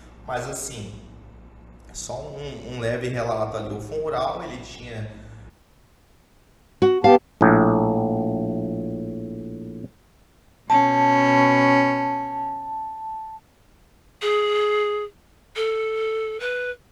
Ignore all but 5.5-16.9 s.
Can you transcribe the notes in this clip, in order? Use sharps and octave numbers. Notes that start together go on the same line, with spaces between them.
F#4
B3 G4 F5 A5
A#1 A2
B2 C#4 A5
G#4
A4
B4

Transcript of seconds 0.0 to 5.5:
Mas assim, só um, um leve relato ali. O Fundo Rural, ele tinha